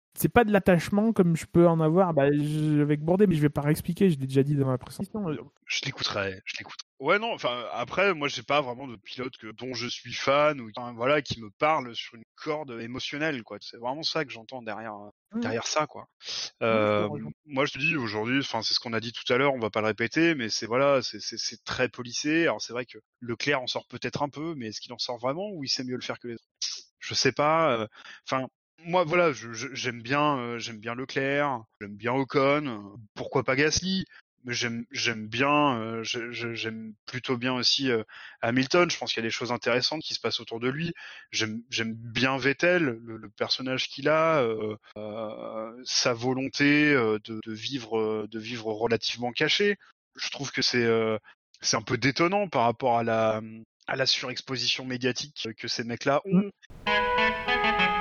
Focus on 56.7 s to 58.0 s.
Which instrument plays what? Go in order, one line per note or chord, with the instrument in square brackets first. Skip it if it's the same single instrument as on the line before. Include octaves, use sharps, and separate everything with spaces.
[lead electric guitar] G#3 [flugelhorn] B4
[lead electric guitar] A3
[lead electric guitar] B3 [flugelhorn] G#4
[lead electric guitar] A3
F#3